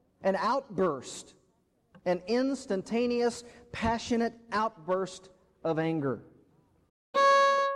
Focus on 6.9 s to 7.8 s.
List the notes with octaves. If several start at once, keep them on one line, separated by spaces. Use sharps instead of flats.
C#5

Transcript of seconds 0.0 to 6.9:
An outburst, an instantaneous, passionate outburst of anger.